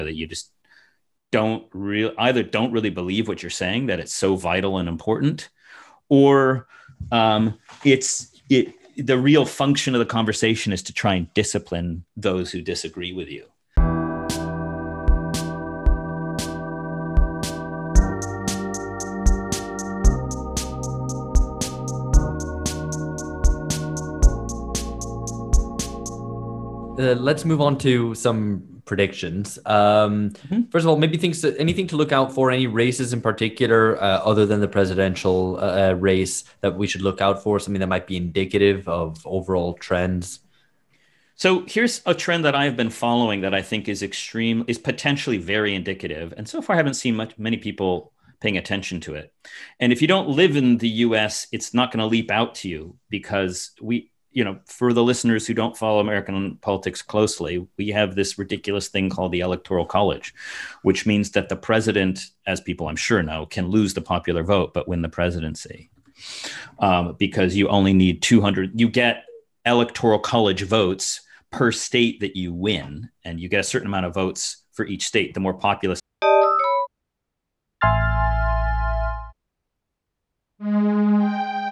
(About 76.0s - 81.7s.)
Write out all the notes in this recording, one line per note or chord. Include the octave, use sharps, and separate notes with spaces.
G4 D5 D#5 A5 D#6
D#6 E6
C#5 B5
A1 E5 G#5 C6 F6 A6
G#3
G5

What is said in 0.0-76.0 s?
that you just don't really either don't really believe what you're saying that it's so vital and important, or um, it's it the real function of the conversation is to try and discipline those who disagree with you. Uh, let's move on to some predictions. Um, mm-hmm. First of all, maybe things to, anything to look out for, any races in particular, uh, other than the presidential uh, uh, race that we should look out for, something that might be indicative of overall trends. So here's a trend that I've been following that I think is extreme, is potentially very indicative, and so far I haven't seen much many people paying attention to it. And if you don't live in the U.S., it's not going to leap out to you because we you know, for the listeners who don't follow American politics closely, we have this ridiculous thing called the Electoral College, which means that the president, as people I'm sure know, can lose the popular vote but win the presidency. Um, because you only need 200, you get Electoral College votes per state that you win, and you get a certain amount of votes for each state. The more populous